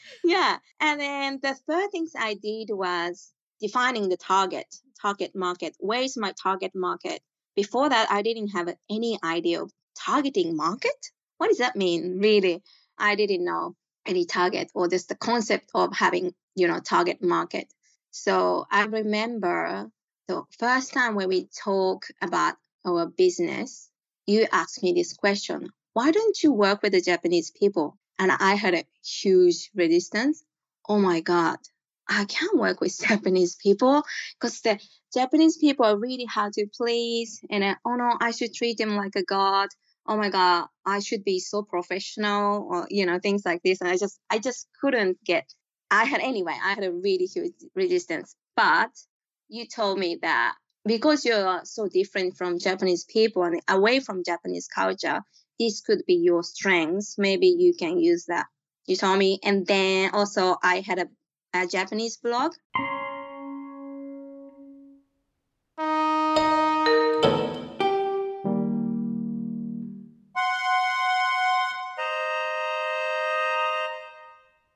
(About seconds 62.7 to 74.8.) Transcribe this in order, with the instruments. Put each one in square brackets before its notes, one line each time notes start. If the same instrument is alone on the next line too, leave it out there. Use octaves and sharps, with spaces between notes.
[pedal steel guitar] C#4 A#5 C6
[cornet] D#4
[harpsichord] D#5
[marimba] A#4
[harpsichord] E2 A2 A4
[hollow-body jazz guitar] G4
[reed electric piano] D#3 G3 A#3
[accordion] F#5 C6
[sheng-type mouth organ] C5 D#5 A#5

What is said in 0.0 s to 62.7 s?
yeah. And then the third things I did was defining the target, target market. Where is my target market? Before that, I didn't have any idea of targeting market. What does that mean? Really, I didn't know any target or just the concept of having, you know, target market. So I remember the first time when we talk about our business, you asked me this question. Why don't you work with the Japanese people? And I had a huge resistance. Oh my God, I can't work with Japanese people because the Japanese people are really hard to please. And uh, oh no, I should treat them like a god. Oh my God, I should be so professional or, you know, things like this. And I just, I just couldn't get, I had, anyway, I had a really huge resistance. But you told me that because you're so different from Japanese people and away from Japanese culture, this could be your strengths. Maybe you can use that. You told me. And then also I had a, a Japanese blog,